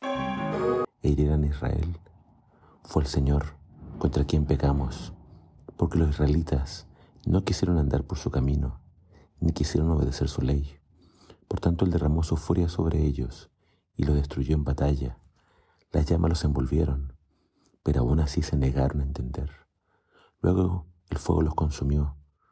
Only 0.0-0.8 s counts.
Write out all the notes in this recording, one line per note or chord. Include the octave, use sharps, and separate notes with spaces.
C4 C#5 G5
C2 G3
G#2 D#3
G#1 D2 B2 F#4 G#4 A#4 D#5 D#6
B3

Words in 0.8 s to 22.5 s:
e hirieran a Israel? Fue el Señor, contra quien pecamos, porque los israelitas no quisieron andar por su camino, ni quisieron obedecer su ley. Por tanto, Él derramó su furia sobre ellos y los destruyó en batalla. Las llamas los envolvieron, pero aún así se negaron a entender. Luego el fuego los consumió,